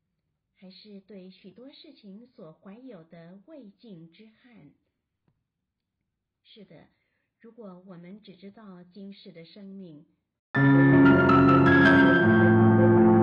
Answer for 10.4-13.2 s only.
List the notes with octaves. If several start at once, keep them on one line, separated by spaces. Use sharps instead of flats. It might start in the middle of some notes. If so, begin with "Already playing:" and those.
C#3 A6
F3
F#2
F6
F#2
C#3 E6
F3 E6
F#2 G#6
F#2 G6
F3
A2
F3
A2
F3
A2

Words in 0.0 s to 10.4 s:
还是对许多事情所怀有的未尽之憾？是的，如果我们只知道今世的生命，